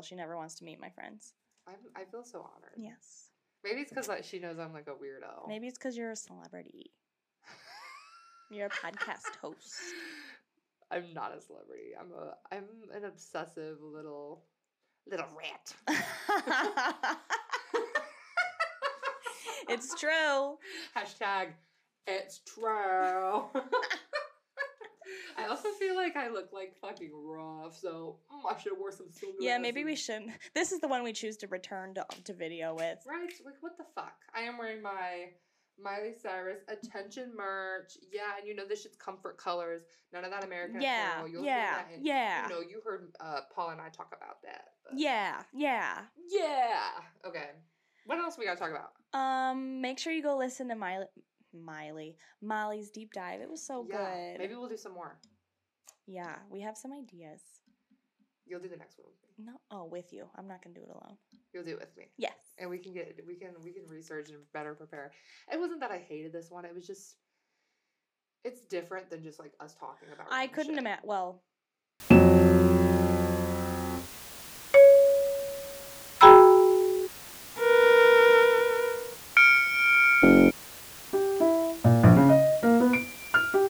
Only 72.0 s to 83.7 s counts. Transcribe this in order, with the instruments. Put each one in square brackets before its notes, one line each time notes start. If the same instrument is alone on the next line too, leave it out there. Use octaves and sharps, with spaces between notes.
[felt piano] F2 F#3 E7
[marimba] C#5
F#4 G#4 G5 A#5 B5 E6
[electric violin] A#4 B4
[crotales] F6 C#7 D7
[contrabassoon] F#1
[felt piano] G4
E4
A#2
A#1
C#3
D#5
A#3
B3
D7
F6
G4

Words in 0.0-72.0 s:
She never wants to meet my friends. I'm, I feel so honored. Yes. Maybe it's because like, she knows I'm like a weirdo. Maybe it's because you're a celebrity. You're a podcast host. I'm not a celebrity. I'm a I'm an obsessive little little rat. it's true. Hashtag it's true. I also feel like I look like fucking rough, so mm, I should have wore some sunglasses. Yeah, maybe we shouldn't. This is the one we choose to return to, to video with. Right? Like, what the fuck? I am wearing my Miley Cyrus attention merch. Yeah, and you know this shit's comfort colors. None of that American Yeah, Apparel. You'll yeah, in- yeah. You know, you heard uh, Paul and I talk about that. But Yeah, yeah. Yeah. Okay. What else we gotta talk about? Um, make sure you go listen to Miley, Miley, Molly's deep dive. It was so yeah. good. Maybe we'll do some more. Yeah, we have some ideas. You'll do the next one with me. No, oh, with you. I'm not gonna do it alone. You'll do it with me. Yes. and we can get we can we can research and better prepare. It wasn't that I hated this one. It was just it's different than just like us talking about. I couldn't imagine. Well,